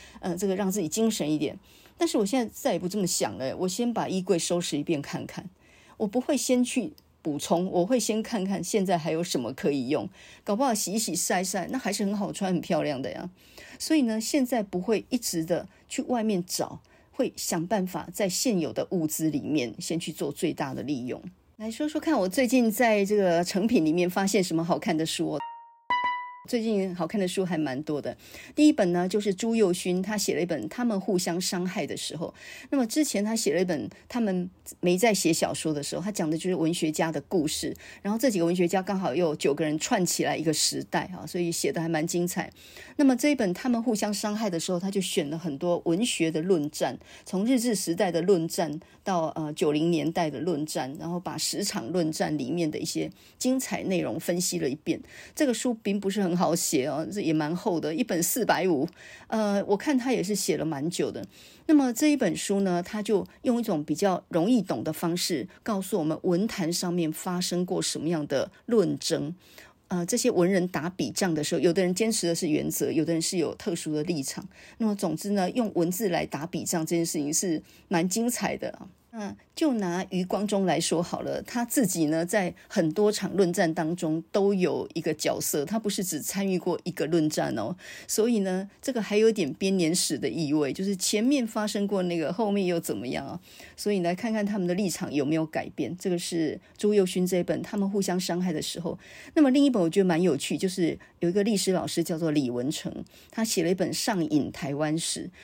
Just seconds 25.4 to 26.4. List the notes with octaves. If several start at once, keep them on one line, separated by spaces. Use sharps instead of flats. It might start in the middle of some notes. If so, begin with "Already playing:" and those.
Already playing: A#5
B5
B5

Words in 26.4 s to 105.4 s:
最近好看的书还蛮多的。第一本呢，就是朱佑勋他写了一本《他们互相伤害的时候》。那么之前他写了一本《他们没在写小说的时候》，他讲的就是文学家的故事。然后这几个文学家刚好又九个人串起来一个时代啊，所以写的还蛮精彩。那么这一本《他们互相伤害的时候》，他就选了很多文学的论战，从日治时代的论战到呃九零年代的论战，然后把十场论战里。面的一些精彩内容分析了一遍，这个书并不是很好写哦，这也蛮厚的，一本四百五，呃，我看他也是写了蛮久的。那么这一本书呢，他就用一种比较容易懂的方式，告诉我们文坛上面发生过什么样的论争，呃，这些文人打笔仗的时候，有的人坚持的是原则，有的人是有特殊的立场。那么总之呢，用文字来打笔仗这件事情是蛮精彩的。嗯，就拿余光中来说好了，他自己呢，在很多场论战当中都有一个角色，他不是只参与过一个论战哦，所以呢，这个还有点编年史的意味，就是前面发生过那个，后面又怎么样啊？所以来看看他们的立场有没有改变。这个是朱宥勋这一本《他们互相伤害的时候》。那么另一本我觉得蛮有趣，就是有一个历史老师叫做李文成，他写了一本《上瘾台湾史》，